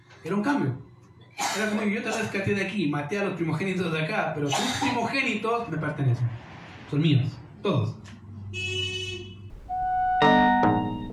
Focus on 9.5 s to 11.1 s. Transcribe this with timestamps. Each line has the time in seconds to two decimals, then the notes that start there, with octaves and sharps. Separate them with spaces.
9.71 F#5
10.22 D3 G3 B3 D#5 A#5
10.63 A#1 G#2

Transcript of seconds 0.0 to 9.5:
Era un cambio. Era como yo te rescaté de aquí, maté a los primogénitos de acá, pero tus primogénitos me pertenecen. Son míos, todos.